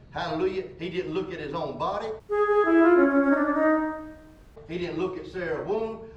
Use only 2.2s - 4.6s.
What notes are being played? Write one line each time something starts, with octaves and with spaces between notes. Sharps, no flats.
G#4
G#4
E4
F4
C#4
C#4
C#4
D#4
D4
D4
D#4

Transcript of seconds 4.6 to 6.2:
He didn't look at Sarah's womb.